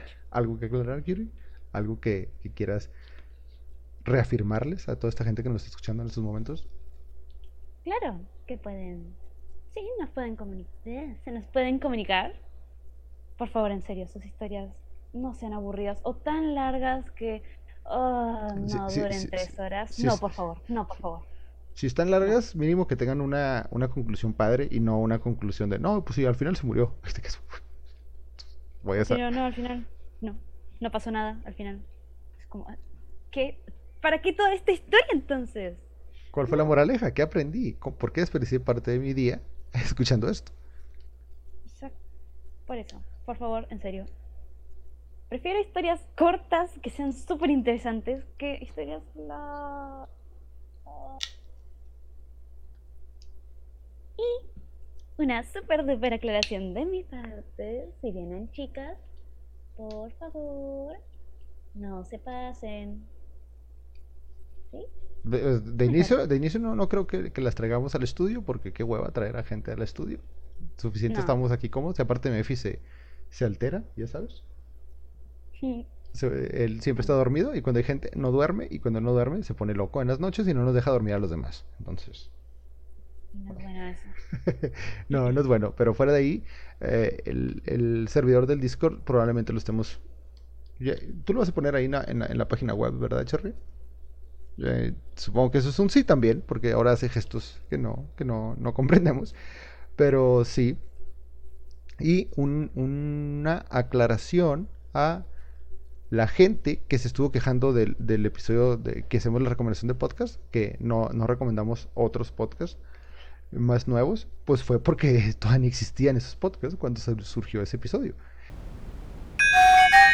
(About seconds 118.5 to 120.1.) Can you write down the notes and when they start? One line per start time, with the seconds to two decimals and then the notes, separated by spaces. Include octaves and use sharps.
119.39 G6 G#6 D#7
119.54 F#5
119.78 C#7 F#7
119.92 G5 G#6 A#6